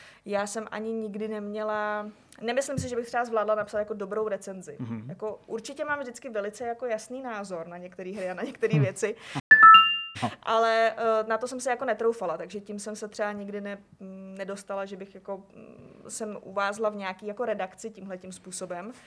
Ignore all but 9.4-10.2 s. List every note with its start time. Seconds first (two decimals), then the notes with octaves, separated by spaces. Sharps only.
9.51 A6
9.63 E6
9.74 F7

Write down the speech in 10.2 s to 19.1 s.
ale uh, na to jsem se jako netroufala, takže tím jsem se třeba nikdy ne, mm, nedostala, že bych jako mm, jsem uvázla v nějaký jako redakci tímhle tím způsobem